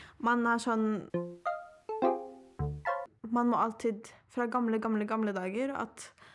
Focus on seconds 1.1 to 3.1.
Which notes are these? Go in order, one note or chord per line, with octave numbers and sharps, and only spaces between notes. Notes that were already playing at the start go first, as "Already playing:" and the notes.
F3
D#5 F5
A4
C4 F4 G4 G#4
D2
C5 C#5 F5 A5 B5